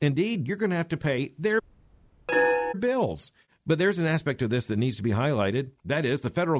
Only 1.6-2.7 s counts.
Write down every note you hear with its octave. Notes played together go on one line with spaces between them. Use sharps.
E4 B4 F#5 G#5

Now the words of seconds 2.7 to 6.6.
bills. But there's an aspect of this that needs to be highlighted. That is, the federal